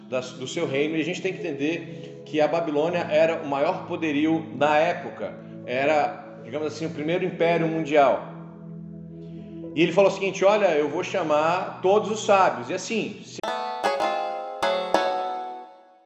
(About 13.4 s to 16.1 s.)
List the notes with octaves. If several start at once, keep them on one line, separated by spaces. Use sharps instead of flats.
A3 B3
F#4 G#4 A#4 C#5
G#3 C4 F4
F#3 A3 F#4 G#4 C5
B3 E4 F#4 A4 C#5